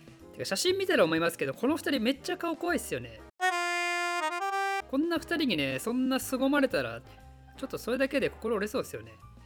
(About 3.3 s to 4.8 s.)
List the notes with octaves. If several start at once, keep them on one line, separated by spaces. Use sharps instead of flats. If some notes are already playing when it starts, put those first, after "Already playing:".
F#4
F4
D#4
F4
G4
G4